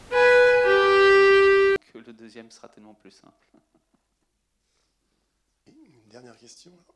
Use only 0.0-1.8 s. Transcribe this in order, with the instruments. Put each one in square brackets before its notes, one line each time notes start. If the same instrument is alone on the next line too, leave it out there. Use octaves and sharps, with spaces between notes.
[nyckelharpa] B4 G#5
G4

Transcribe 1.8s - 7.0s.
que le deuxième sera tellement plus simple. Une dernière question